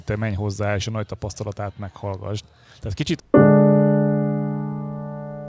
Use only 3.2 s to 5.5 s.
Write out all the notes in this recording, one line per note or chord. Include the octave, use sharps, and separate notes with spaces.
D3 G#3 D4